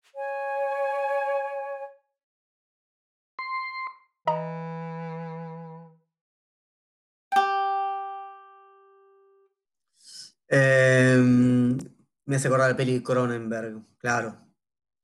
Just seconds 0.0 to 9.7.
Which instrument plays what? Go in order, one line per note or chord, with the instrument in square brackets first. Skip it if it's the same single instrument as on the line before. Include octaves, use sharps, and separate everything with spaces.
[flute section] C#5 G#5
[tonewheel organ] C6
[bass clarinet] E3 [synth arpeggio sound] D#5 A#5
[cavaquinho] G4 G5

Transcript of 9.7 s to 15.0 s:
Em, me hace acordar la peli Cronenberg, claro.